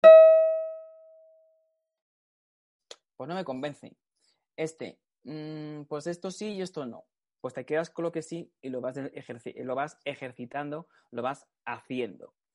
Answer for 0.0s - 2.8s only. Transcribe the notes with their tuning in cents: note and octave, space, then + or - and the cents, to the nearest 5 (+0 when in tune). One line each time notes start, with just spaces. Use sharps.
E5 -45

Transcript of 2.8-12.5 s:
pues no me convence. Este, mm, pues esto sí y esto no. Pues te quedas con lo que sí y lo vas, lo vas ejercitando, lo vas haciendo.